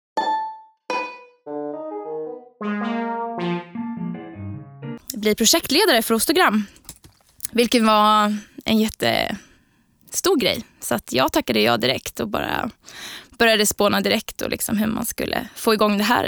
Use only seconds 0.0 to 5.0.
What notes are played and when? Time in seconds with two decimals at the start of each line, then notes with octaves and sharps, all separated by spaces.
0.17 A5
0.90 B4
1.46 D3
1.73 D#4
1.91 G#4
2.05 D#3
2.26 B3
2.61 G#3
2.81 A#3
3.38 F3
3.75 A#3 A5
3.97 F3 G#3 A#3
4.14 E4 G#4 C5 D5 F#5
4.33 G2 D#4
4.54 C#3
4.82 A#3 D4 A#4 B4